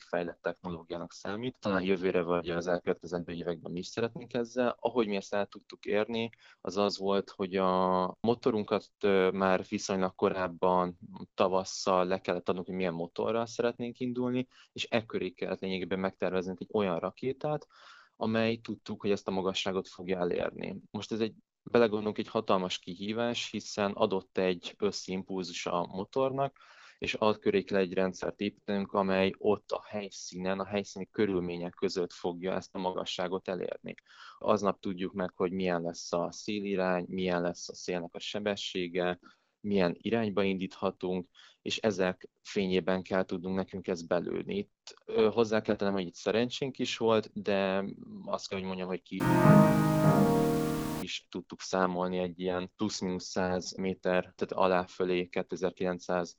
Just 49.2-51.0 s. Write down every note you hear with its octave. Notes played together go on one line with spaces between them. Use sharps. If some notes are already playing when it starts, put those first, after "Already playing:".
Already playing: C3 F3 G#3 D#4
D#3 G#3 D#4
D#3 G3 A#3 C#4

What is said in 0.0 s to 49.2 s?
fejlett technológiának számít. Talán jövőre vagy az elkövetkezendő években is szeretnénk ezzel. Ahogy mi ezt el tudtuk érni, az az volt, hogy a motorunkat már viszonylag korábban tavasszal le kellett adnunk, hogy milyen motorral szeretnénk indulni, és ekköré kellett lényegében megterveznünk egy olyan rakétát, amely tudtuk, hogy ezt a magasságot fogja elérni. Most ez egy belegondolunk egy hatalmas kihívás, hiszen adott egy összimpulzus a motornak, és köré kell egy rendszert építenünk, amely ott a helyszínen, a helyszíni körülmények között fogja ezt a magasságot elérni. Aznap tudjuk meg, hogy milyen lesz a szélirány, milyen lesz a szélnek a sebessége, milyen irányba indíthatunk, és ezek fényében kell tudnunk nekünk ezt belülni. Itt hozzá kell tennem, hogy itt szerencsénk is volt, de azt kell, hogy mondjam, hogy ki